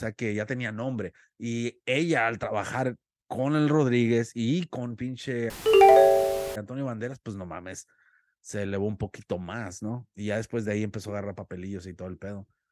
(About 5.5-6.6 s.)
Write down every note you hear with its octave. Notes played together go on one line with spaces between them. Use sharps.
A4
G4
G5
E5
C#5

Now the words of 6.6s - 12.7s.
Antonio Banderas, pues no mames, se elevó un poquito más, ¿no? Y ya después de ahí empezó a agarrar papelillos y todo el pedo.